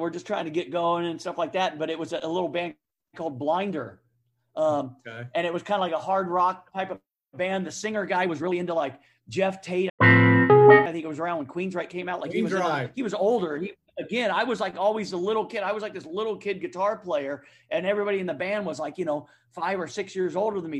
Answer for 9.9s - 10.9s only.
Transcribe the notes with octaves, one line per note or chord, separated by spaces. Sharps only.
A2 F3 C4 B4
C3 G#4
C#4 D#5